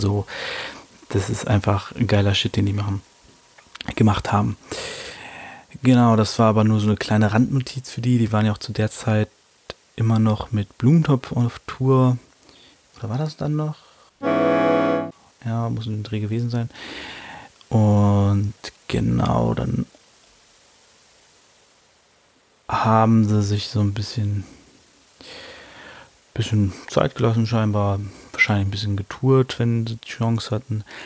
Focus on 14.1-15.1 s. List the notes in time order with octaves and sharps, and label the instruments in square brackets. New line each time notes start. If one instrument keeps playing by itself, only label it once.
[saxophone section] G#2 E3 B3 C#4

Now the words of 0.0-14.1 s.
So, das ist einfach ein geiler Shit, den die machen, gemacht haben. Genau, das war aber nur so eine kleine Randnotiz für die. Die waren ja auch zu der Zeit immer noch mit Blumentopf auf Tour. Oder war das dann noch?